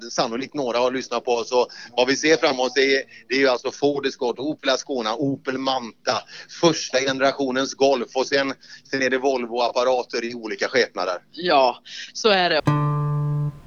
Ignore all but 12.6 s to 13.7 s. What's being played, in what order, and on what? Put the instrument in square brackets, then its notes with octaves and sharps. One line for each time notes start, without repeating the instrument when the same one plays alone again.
[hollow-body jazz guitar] D3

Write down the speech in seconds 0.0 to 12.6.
Sannolikt några har lyssnat på oss. Och vad vi ser framför oss det är, det är ju alltså Ford Escort, Opel Ascona, Opel Manta, första generationens Golf och sen, sen är det Volvo-apparater i olika skepnader. Ja, så är det.